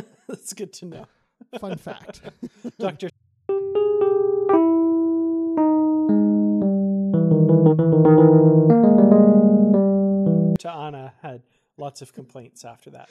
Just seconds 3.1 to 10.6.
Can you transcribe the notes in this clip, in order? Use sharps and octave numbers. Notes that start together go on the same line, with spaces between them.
G4
G#4
G4
G4
E4
D#4
G#3
G3
E3
D#3
E3
D#3
E3
D#3
D#3
E3
A#3
G#3
G3
G#3
G3
E3